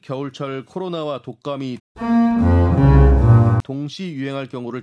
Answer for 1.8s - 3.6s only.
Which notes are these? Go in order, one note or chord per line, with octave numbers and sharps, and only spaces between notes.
A#3
F2 F3
C2 C#3
G2 A#2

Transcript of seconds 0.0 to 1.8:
겨울철 코로나와 독감이